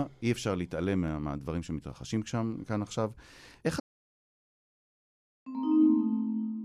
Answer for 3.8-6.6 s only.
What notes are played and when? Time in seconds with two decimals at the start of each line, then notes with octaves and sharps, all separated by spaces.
5.46 C4
5.55 A#3
5.63 D#4
5.72 C4
5.80 A3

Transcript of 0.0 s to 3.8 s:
אי אפשר להתעלם מה, מהדברים שמתרחשים שם, כאן עכשיו. איך